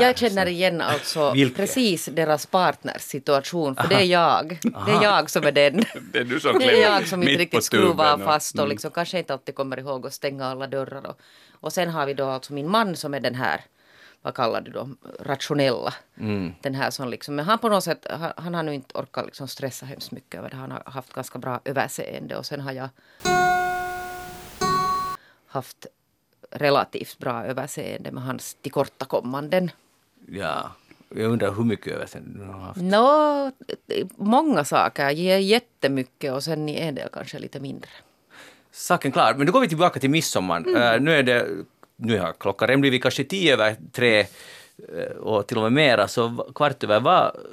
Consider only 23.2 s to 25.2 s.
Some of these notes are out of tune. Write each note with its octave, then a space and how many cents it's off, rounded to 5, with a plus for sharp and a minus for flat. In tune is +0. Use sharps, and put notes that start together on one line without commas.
F#4 -40
F#4 +15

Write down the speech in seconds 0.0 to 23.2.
Jag känner igen alltså precis deras partners situation, för det är jag. Det är jag som är den. Det är du som Det är jag som inte mitt på riktigt skruvar och- fast och liksom kanske inte alltid kommer ihåg att stänga alla dörrar. Och, och sen har vi då alltså min man som är den här, vad kallar du då, rationella. Mm. Den här som liksom, men han på något sätt, han, han har nu inte orkat liksom stressa hemskt mycket över det. Han har haft ganska bra överseende och sen har jag